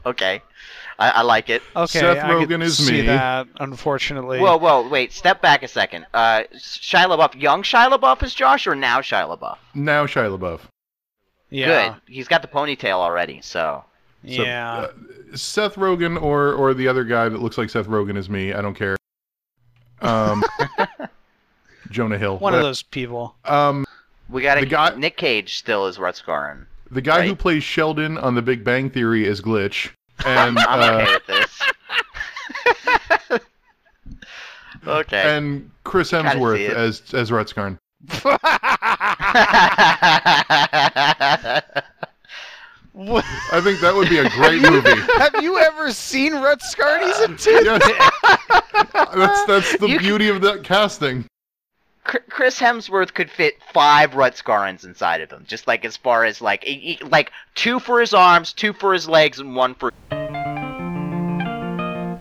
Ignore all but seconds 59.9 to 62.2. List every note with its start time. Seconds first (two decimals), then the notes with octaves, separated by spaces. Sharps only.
60.12 D3 D#5
60.29 D3
60.34 F5
60.45 D3
60.57 G5
60.62 C4
60.79 F3
60.96 D3
61.12 F3
61.28 D3
61.40 G5
61.45 A#3 F5
61.62 F3
61.79 A#3 D#5
61.95 F3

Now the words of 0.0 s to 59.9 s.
Okay, I, I like it. Okay, Seth I Rogen is see me. that. Unfortunately, Whoa, whoa, wait, step back a second. Uh, Shia LaBeouf, young Shia LaBeouf is Josh, or now Shia LaBeouf? Now Shia LaBeouf. yeah, Good. He's got the ponytail already, so. So, yeah. uh, Seth Rogen or or the other guy that looks like Seth Rogen is me. I don't care. Um, Jonah Hill. One of those people. Um, We got The guy- Nick Cage still is Rutskarn. The guy who plays Sheldon on The Big Bang Theory is Glitch, and I'm uh, okay with this. okay. and Chris Hemsworth as as Rutskarn. What- I think that would be a great movie. Have you ever seen Rutskarn? He's a. Yes. that's that's the You- beauty of that casting. Chr- Chris Hemsworth could fit five Rutskarns inside of him, just like as far as like e- e- like two for his arms, two for his legs, and one for